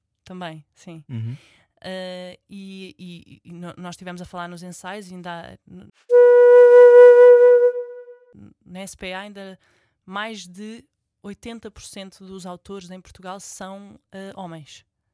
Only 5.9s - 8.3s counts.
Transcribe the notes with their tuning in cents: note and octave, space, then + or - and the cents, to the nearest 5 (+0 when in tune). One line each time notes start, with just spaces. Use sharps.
B4 -20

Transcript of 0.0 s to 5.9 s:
Também, sim. Uhum. Uh, e, e- e nós estivemos a falar nos ensaios, ainda